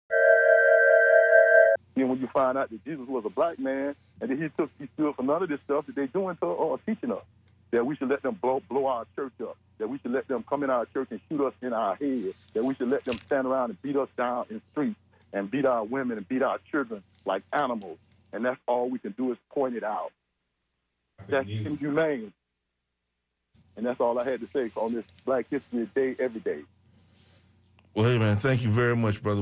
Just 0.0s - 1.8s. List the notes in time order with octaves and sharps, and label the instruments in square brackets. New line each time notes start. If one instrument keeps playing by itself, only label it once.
[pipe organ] A#4 C#5 D#5 E5 G6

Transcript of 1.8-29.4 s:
Then when you find out that Jesus was a black man and that he took he stood for none of this stuff that they're doing to or teaching us, that we should let them blow blow our church up, that we should let them come in our church and shoot us in our head, that we should let them stand around and beat us down in the streets and beat our women and beat our children like animals. And that's all we can do is point it out. That's inhumane. And that's all I had to say on this Black History Day every day. Well, hey man, thank you very much, brother.